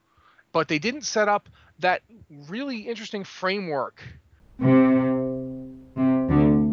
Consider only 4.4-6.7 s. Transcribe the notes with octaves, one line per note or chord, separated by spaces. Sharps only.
C3
C3
D2 D3